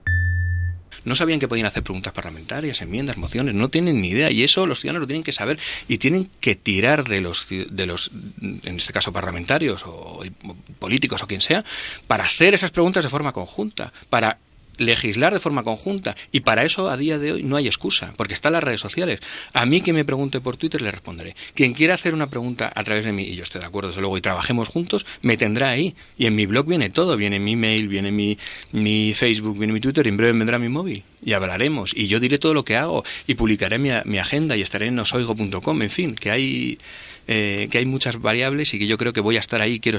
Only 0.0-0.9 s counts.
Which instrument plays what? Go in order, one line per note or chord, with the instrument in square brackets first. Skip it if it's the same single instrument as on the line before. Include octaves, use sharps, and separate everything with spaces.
[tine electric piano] F2 A6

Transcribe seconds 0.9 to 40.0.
No sabían que podían hacer preguntas parlamentarias, enmiendas, mociones. No tienen ni idea. Y eso los ciudadanos lo tienen que saber y tienen que tirar de los, de los en este caso, parlamentarios o políticos o quien sea, para hacer esas preguntas de forma conjunta, para legislar de forma conjunta y para eso a día de hoy no hay excusa, porque están las redes sociales. A mí que me pregunte por Twitter le responderé. Quien quiera hacer una pregunta a través de mí, y yo estoy de acuerdo desde luego, y trabajemos juntos, me tendrá ahí. Y en mi blog viene todo, viene mi mail, viene mi, mi Facebook, viene mi Twitter, y en breve vendrá mi móvil. Y hablaremos, y yo diré todo lo que hago, y publicaré mi, mi agenda, y estaré en nosoigo.com, en fin, que hay... Eh, que hay muchas variables y que yo creo que voy a estar ahí, quiero